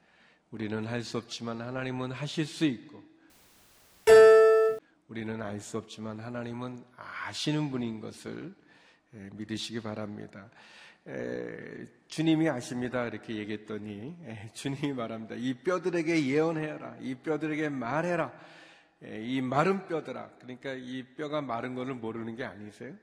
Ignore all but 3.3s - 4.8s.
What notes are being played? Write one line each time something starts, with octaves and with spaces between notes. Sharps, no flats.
A4 E5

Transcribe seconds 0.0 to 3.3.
우리는 할 수 없지만 하나님은 하실 수 있고